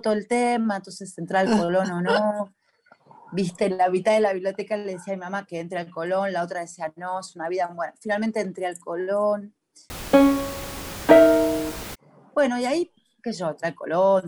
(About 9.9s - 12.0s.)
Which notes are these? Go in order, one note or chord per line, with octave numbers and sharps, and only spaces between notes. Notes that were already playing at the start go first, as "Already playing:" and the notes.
C#4
D#4 A#4 E5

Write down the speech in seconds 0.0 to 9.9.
todo el tema, entonces entrar al Colón o no, viste, la mitad de la biblioteca le decía a mi mamá que entre al Colón, la otra decía no, es una vida buena. Finalmente entré al Colón.